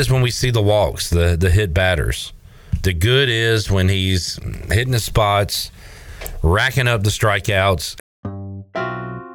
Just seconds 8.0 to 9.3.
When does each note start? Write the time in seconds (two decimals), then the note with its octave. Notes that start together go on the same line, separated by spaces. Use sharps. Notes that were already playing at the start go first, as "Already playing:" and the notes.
8.25 G2
8.76 B1 E2 C4 F4 F#4 E5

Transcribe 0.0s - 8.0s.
is when we see the walks, the the hit batters. The good is when he's hitting the spots, racking up the strikeouts,